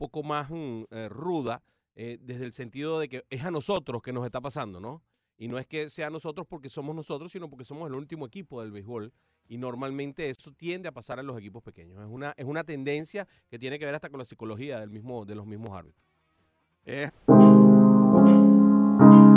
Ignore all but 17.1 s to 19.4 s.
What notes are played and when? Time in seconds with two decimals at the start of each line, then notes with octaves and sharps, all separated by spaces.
17.28 C3 D#3 G#3 C4 G4
18.13 F3 G#3 C#4
18.99 C#3 G#3 D#4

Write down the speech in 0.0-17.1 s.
poco más mm, eh, ruda, eh, desde el sentido de que es a nosotros que nos está pasando, ¿no? Y no es que sea a nosotros porque somos nosotros, sino porque somos el último equipo del béisbol. Y normalmente eso tiende a pasar en los equipos pequeños. Es una, es una tendencia que tiene que ver hasta con la psicología del mismo, de los mismos árbitros. Es